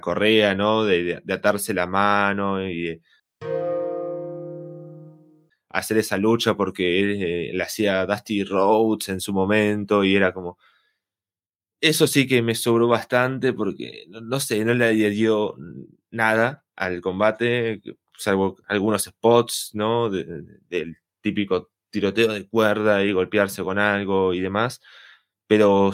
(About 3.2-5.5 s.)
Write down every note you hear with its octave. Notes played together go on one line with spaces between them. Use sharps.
D#3 F3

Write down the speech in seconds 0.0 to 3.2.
correa, ¿no? De, atarse la mano y